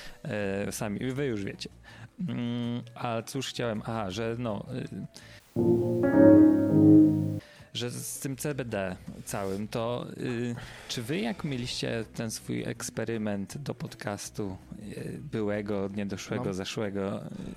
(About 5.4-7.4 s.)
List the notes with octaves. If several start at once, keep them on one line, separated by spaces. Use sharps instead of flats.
A#2 F3
C#4
G#2 F3 D#4
G#2 D#3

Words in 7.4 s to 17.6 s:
że z tym CBD całym, to y, czy wy jak mieliście ten swój eksperyment do podcastu y, byłego, niedoszłego, No. zeszłego y,